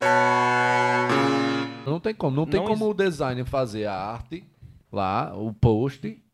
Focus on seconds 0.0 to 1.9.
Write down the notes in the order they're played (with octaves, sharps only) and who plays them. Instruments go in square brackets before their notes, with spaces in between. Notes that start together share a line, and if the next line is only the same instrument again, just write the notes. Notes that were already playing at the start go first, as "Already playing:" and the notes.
[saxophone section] B2 [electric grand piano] C#5 A5
[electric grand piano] A#2 C#3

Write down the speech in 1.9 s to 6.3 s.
Não tem como. Não tem Não como ex- o designer fazer a arte lá, o post,